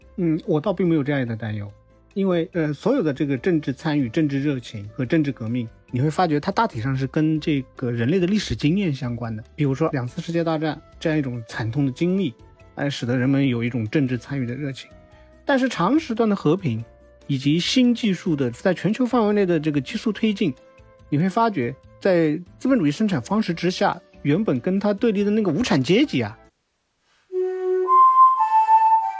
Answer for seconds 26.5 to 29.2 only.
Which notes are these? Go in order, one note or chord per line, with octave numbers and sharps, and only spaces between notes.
F#4
C6
A5
G5